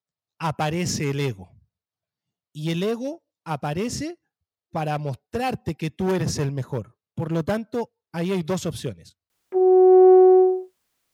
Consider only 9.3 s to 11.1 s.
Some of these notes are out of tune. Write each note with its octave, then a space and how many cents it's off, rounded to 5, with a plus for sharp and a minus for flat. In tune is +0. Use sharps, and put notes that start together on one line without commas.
F#4 +5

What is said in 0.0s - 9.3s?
aparece el ego. Y el ego aparece para mostrarte que tú eres el mejor. Por lo tanto, ahí hay dos opciones.